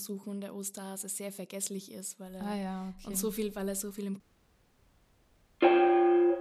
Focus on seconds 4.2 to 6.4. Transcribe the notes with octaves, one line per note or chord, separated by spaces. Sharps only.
F4 C5 C#5 G5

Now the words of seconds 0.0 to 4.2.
suchen und der Osterhase sehr vergesslich ist, weil er ah, ja, okay. und so viel, weil er so viel im